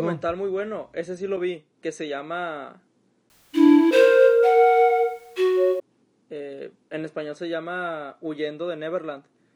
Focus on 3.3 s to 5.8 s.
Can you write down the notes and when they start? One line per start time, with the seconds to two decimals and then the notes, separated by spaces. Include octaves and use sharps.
3.54 D4 E4
3.92 A#4 C5
4.43 F#5
5.37 F#4
5.57 C#5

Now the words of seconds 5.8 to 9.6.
eh, en español se llama Huyendo de Neverland,